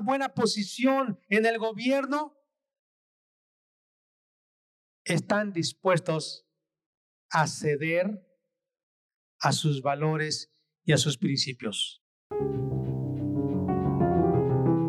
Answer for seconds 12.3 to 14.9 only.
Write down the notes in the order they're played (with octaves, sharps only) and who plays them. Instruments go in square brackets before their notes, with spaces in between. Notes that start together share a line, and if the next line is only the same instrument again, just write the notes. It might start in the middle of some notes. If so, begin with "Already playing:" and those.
[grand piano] G#4
C#2 G4
C3
C2
C2
G2
G2
C#3
F#2
C#2 F#4
C#2
F2 F4
F#4
E3
G4
C3 G#4
C3
E3